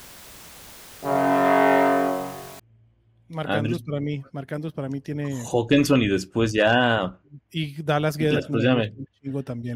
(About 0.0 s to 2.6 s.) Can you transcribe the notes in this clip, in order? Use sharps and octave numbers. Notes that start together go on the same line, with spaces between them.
F#2 C#3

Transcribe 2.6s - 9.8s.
Marc Andrews. para mí. Marc Andrews para mí tiene. Hawkinson y después ya. Y Dallas Guedes. también.